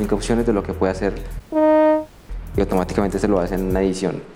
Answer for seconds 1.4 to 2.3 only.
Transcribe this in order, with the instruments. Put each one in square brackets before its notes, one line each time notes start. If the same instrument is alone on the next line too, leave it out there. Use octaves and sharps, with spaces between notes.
[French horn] D#4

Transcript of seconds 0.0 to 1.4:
cinco opciones de lo que puede hacer